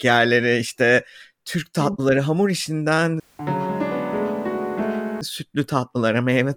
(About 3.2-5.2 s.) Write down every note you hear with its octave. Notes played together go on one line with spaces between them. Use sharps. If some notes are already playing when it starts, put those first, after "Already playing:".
D3
C#3 F#3
G#3
D4
B3
G#3 A3
F#4
G#3 A3